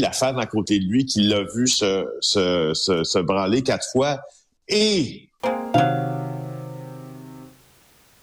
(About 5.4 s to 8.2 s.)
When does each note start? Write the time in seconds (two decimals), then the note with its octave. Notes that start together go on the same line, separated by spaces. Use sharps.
5.43 G#3 A#3 C4 F5
5.74 C3 D#3 F#3 F5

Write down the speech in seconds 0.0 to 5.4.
la femme à côté de lui, qui l'a vu se, se, se, se branler quatre fois, et